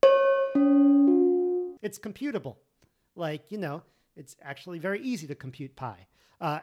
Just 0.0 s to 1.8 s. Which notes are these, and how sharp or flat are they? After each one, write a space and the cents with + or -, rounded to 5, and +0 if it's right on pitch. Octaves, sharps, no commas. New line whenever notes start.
C#5 -30
C#4 +35
F4 +45